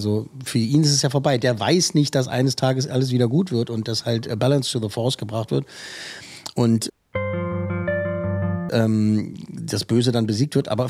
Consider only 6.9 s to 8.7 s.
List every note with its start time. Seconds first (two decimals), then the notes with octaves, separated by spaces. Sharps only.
7.15 G2 C5
7.33 F3
7.51 G2
7.70 F3
7.87 G2 D5
8.05 F3
8.24 G2
8.42 F3